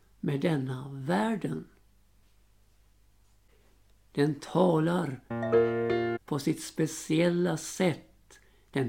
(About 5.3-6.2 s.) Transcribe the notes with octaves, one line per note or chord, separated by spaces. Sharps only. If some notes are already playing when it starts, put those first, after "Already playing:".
Already playing: A#2
E5
F4 A#4 D5
F4 G4